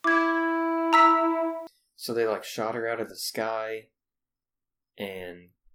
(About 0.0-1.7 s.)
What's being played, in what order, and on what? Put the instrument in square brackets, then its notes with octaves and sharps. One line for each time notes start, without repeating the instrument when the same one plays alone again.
[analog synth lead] E4 [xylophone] D6 G#6
[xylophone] A#5 E6 B6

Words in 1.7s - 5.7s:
So they like shot her out of the sky and